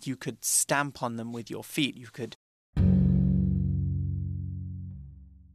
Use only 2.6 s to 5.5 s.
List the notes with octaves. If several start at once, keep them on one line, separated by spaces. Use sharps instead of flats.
C#2 F#2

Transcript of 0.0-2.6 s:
You could stamp on them with your feet. You could